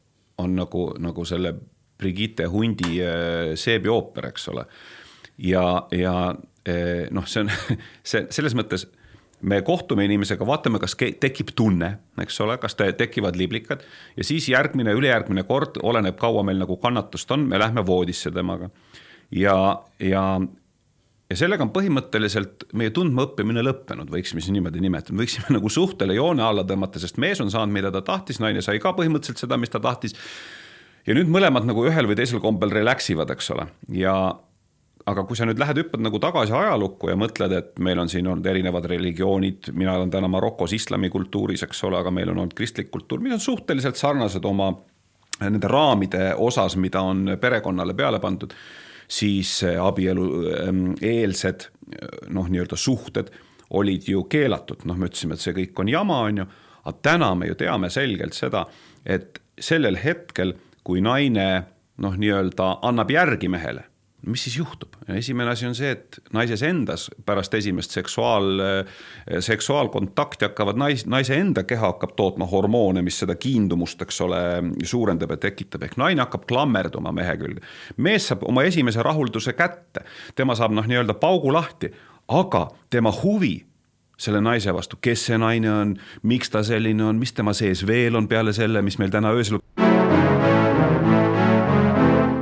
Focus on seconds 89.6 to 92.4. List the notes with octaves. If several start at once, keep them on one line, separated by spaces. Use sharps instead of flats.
C3 F#3 A3 E4
F#2 C#3 E3 G#3 D#4
A2 E3 A3 C#4
E2 C3 D#3
A2 E3 A3
A2 F#3 A3 C#4
F#2 C#3 G#3
E2 C3 E3 A3 C4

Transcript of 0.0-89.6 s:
on nagu, nagu selle Brigitte Hundi äh, seebiooper, eks ole. ja, ja äh, noh, see on see selles mõttes me kohtume inimesega, vaatame, kas tekib tunne, eks ole, kas te, tekivad liblikad ja siis järgmine, ülejärgmine kord, oleneb, kaua meil nagu kannatust on, me lähme voodisse temaga. ja, ja ja sellega on põhimõtteliselt meie tundmaõppimine lõppenud, võiksime siis niimoodi nimetada, võiksime nagu suhtele joone alla tõmmata, sest mees on saanud, mida ta tahtis, naine sai ka põhimõtteliselt seda, mis ta tahtis. ja nüüd mõlemad nagu ühel või teisel kombel relax ivad, eks ole, ja aga kui sa nüüd lähed, hüppad nagu tagasi ajalukku ja mõtled, et meil on siin olnud erinevad religioonid, mina olen täna Marokos islamikultuuris, eks ole, aga meil on olnud kristlik kultuur, mis on suhteliselt sarnased oma nende raamide osas, mida on perekonnale peale pandud siis abielu ähm, eelsed noh, nii-öelda suhted olid ju keelatud, noh, me ütlesime, et see kõik on jama, on ju. aga täna me ju teame selgelt seda, et sellel hetkel, kui naine noh, nii-öelda annab järgi mehele mis siis juhtub? esimene asi on see, et naises endas pärast esimest seksuaal, seksuaalkontakti hakkavad nais, naise enda keha hakkab tootma hormoone, mis seda kiindumust, eks ole, suurendab ja tekitab, ehk naine hakkab klammerduma mehe külge. mees saab oma esimese rahulduse kätte, tema saab noh, nii-öelda paugu lahti, aga tema huvi selle naise vastu, kes see naine on, miks ta selline on, mis tema sees veel on peale selle, mis meil täna öösel